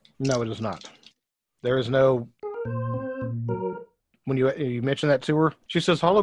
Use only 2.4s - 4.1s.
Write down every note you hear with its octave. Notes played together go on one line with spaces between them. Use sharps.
G#4
A#4
A#2 C5
C4
A#2
F#3 A#4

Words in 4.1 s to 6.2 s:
When you you mention that to her, she says Hollow.